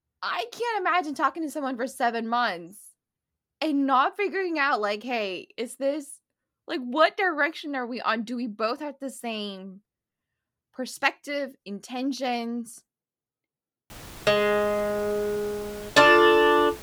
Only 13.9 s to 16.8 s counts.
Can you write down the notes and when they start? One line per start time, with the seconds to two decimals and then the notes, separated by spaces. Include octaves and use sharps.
14.27 G#3
15.96 D4 F4 A4 D5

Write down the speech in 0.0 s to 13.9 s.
I can't imagine talking to someone for 7 months and not figuring out like, hey, is this like what direction are we on? Do we both have the same perspective, intentions?